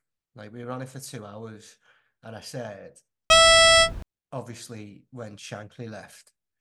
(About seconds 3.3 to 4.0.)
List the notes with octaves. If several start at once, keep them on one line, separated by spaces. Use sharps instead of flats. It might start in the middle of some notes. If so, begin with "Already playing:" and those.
E5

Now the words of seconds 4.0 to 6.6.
obviously, when Shankly left,